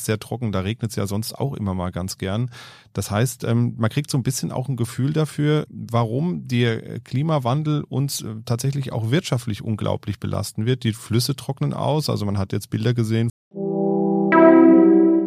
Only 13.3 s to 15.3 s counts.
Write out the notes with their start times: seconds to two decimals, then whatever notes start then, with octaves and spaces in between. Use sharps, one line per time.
13.55 E3 G3
14.32 C4 E4 F#4
14.66 F#3 G3